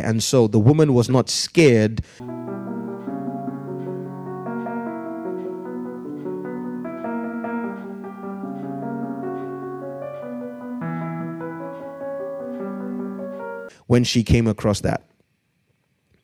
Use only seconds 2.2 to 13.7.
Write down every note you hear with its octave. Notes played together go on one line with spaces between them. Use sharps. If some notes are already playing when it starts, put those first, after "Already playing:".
Already playing: B2
E4
G3
A#3
G3
C#3
C#3
C#3
F#3
F#3
F#4
F#4
A#3
A#3
E4
E4
F#3
F#3
B3
B3
D3
F#3
B3
B3
E4
A#3
A#3
A#3
G3
G3
G4
G3
C#3
C#3
A#3
C#3
F#4
F#4
F#4
C#4
D5
B3
B4
B3
E3
E4
E3
B4
C#4
C#4
C#4
G4
B3
G3
B3
G3
C#5
A#4